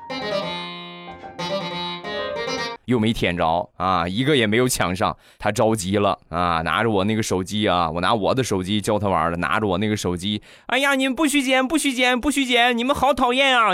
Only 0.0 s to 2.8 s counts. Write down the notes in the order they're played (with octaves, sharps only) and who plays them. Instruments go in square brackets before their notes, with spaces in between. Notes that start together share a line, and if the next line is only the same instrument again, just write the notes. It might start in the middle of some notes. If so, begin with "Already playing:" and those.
Already playing: [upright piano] A#5
[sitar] C4 [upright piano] G#5
[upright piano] G5
[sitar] G#3
[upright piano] D#5
[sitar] G3
F3
[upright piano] G5
G5
[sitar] F3 [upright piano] G5
[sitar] G3
F3
F3
[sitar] G#3 [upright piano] F5
[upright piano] D5
C5
D5
[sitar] A#3 [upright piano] A#4
[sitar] C4
[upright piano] C5
[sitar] A#3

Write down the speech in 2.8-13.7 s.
又没舔着啊，一个也没有抢上，他着急了啊，拿着我那个手机啊，我拿我的手机教他玩的，拿着我那个手机，哎呀，你们不许捡，不许捡，不许捡，你们好讨厌啊！